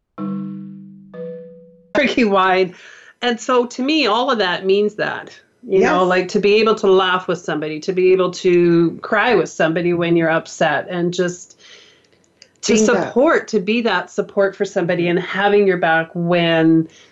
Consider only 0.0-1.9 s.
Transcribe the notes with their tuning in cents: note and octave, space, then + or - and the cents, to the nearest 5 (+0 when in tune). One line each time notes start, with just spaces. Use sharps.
D3 +0 G3 -10 D#4 +0
F3 +25 B4 +5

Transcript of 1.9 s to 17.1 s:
drinking wine and so to me all of that means that you yes. know like to be able to laugh with somebody to be able to cry with somebody when you're upset and just to Being support that. to be that support for somebody and having your back when